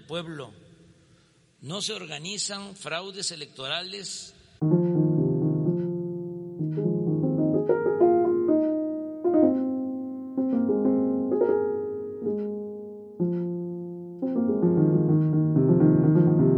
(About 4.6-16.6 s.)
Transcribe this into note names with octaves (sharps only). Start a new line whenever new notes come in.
D#3
F3
D#3
C3
D#3
F3
D#3
G#3
F3
D#3
C4
D#4
G#4
A#4
G#4
F4
F4
D#4
F4
D#4
C4
C4
A#3
G#3
C4
G#4
A#4
G#4
A#3
G#3
F3
C4
A#3
G#3
F3
D#3
F3
D#3
D#3
C3
F3
D#3
D#3
F3
D#3
C3